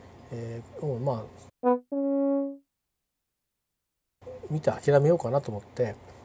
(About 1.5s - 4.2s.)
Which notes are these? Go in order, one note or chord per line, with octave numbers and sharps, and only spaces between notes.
B3
C#4